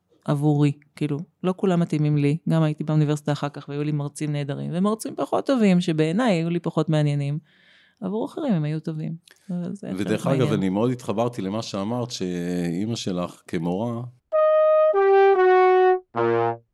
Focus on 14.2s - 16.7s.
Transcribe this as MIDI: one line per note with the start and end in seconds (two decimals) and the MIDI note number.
14.34 14.90 75
14.94 15.33 67
15.36 15.93 66
16.15 16.51 46